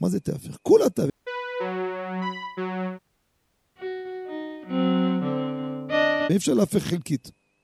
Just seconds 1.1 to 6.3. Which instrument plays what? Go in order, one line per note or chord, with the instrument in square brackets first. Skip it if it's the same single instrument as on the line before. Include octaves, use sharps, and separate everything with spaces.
[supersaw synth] B4
F#3
B5
F#3
[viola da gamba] F#4
D#4
F#3 C4
D3 C4
D4 D#5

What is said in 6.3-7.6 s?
אי אפשר להפך חלקית.